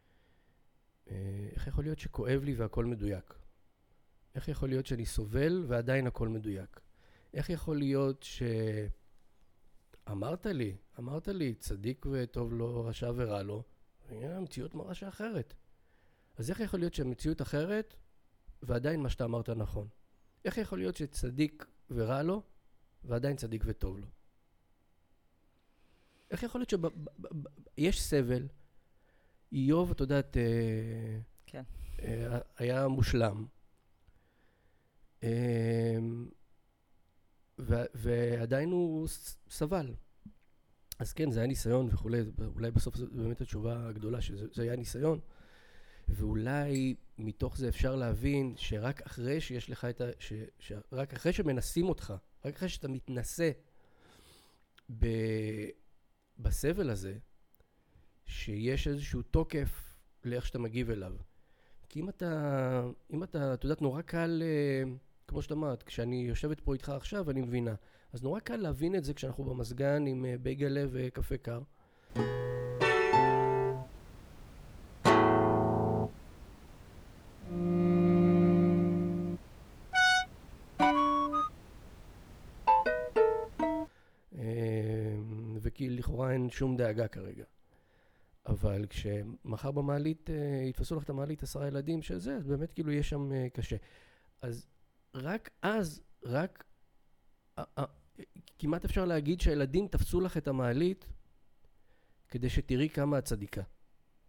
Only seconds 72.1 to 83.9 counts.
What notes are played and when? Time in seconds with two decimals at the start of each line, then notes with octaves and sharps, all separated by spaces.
72.15 B2 G#4
72.80 G3 F#4 A4
73.13 C3 A5
75.05 E2 A2 F#3 A3
77.45 G2 F3
79.95 F#5
80.80 D4 F#5 B5
80.95 C#6
81.33 D#6
82.67 C5 A5 B5
82.86 B4 D#5
83.16 A4 A#4 D#5
83.59 D#4 E5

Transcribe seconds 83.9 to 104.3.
אה, וכי לכאורה אין שום דאגה כרגע. אבל כשמחר במעלית, אה, יתפסו לך את המעלית עשרה ילדים של זה, אז באמת כאילו יש שם קשה. אז רק אז, רק, כמעט אפשר להגיד שהילדים תפסו לך את המעלית כדי שתראי כמה את צדיקה.